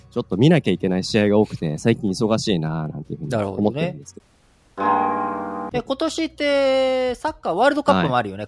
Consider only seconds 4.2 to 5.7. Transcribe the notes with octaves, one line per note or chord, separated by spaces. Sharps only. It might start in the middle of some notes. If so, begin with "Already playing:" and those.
G2 D#3 G#3 A#3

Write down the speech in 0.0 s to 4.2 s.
ちょっと見なきゃいけない試合が多くて、最近忙しいなぁなんていうふうに思どねってるんですけ。